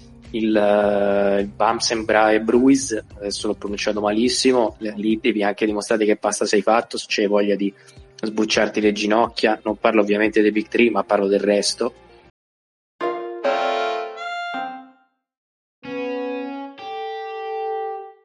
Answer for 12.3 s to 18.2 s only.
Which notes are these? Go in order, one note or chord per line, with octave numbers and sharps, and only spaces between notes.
F4 A#4 F5
A3 C4 F4 A#4 C#5 D5
F5
C4
B3 C#4
G4 A4